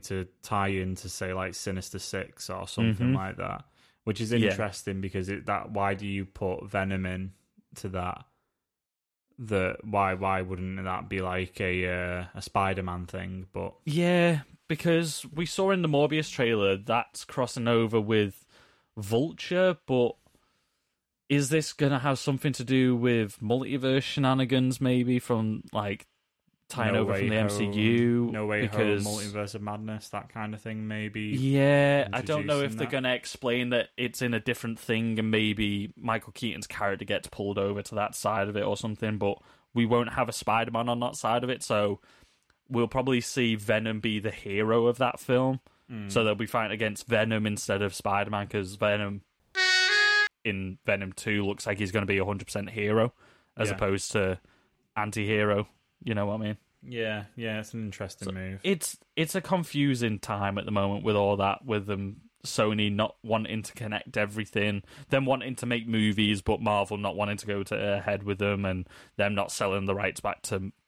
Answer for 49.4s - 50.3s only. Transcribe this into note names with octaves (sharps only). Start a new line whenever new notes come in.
F#4
G#4